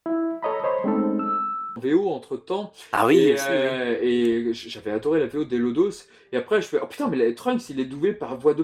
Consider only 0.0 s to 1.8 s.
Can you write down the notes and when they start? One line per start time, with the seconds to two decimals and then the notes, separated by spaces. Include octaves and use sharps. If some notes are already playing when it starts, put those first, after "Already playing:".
0.06 E4
0.43 A4 C#5 D#5 A#5 B5
0.64 C5 C#5 D#5 B5 C6
0.84 G#3 A3 C4 C#4 D#4 A4
1.19 E6